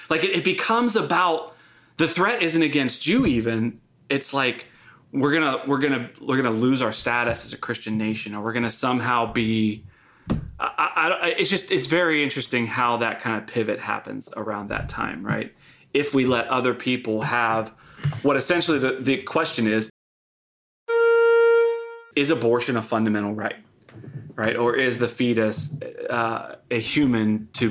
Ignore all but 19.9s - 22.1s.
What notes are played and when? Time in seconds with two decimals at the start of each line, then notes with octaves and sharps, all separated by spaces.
20.89 A#4